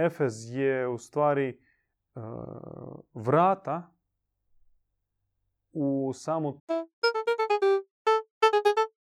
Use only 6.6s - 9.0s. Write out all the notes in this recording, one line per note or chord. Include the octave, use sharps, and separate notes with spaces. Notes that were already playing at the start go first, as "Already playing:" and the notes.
E4
A#4
A4
A#4
A4
G#4
G4
A4
A4
G#4
G#4
A4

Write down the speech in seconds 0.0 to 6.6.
Efes je u stvari e, vrata u samu